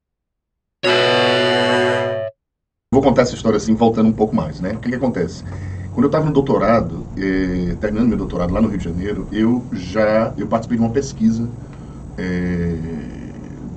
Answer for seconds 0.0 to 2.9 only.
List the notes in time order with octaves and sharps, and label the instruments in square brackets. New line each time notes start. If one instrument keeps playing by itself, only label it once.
[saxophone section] B2 [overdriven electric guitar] C#5 E5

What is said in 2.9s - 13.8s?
vou contar essa história assim, voltando um pouco mais, né? O que, que acontece? Quando eu estava no doutorado, eh, terminando meu doutorado lá no Rio de Janeiro, eu já eu participei de uma pesquisa eh,